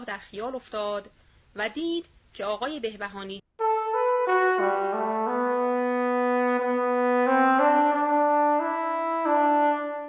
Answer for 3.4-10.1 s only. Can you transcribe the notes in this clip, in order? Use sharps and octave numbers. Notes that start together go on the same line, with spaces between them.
A4
B4
F#4
G3
A3
B3
B3
C4
D4
D4
E4
D4